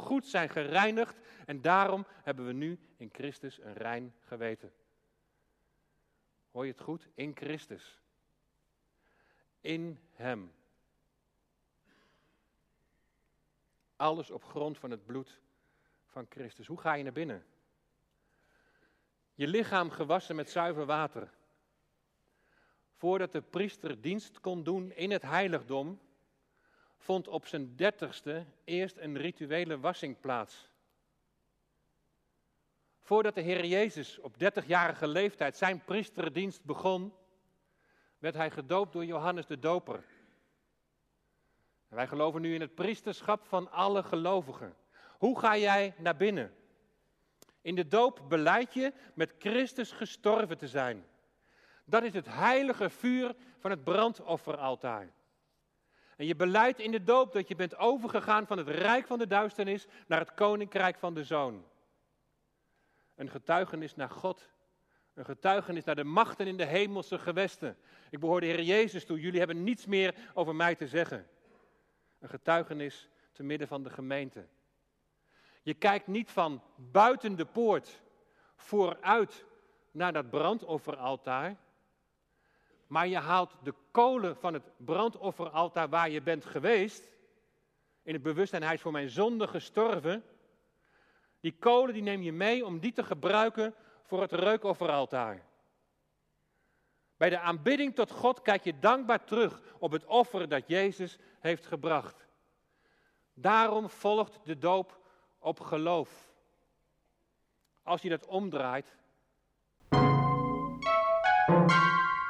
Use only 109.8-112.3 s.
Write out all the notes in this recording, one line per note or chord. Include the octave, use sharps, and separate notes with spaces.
A1 C#3 B3 C6
E5 C#6
F#5 G#5
D3 E3 F3
C6 C#6 F6 G6 B6